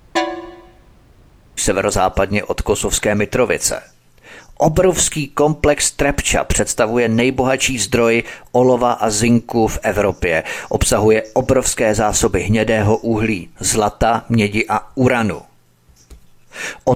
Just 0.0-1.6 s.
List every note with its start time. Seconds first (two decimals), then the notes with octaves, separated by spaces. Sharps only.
0.15 E4 F4 C#5 D5 F#5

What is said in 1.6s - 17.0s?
severozápadně od Kosovské Mitrovice. Obrovský komplex Trepča představuje nejbohatší zdroj olova a zinku v Evropě. Obsahuje obrovské zásoby hnědého uhlí, zlata, mědi a uranu. O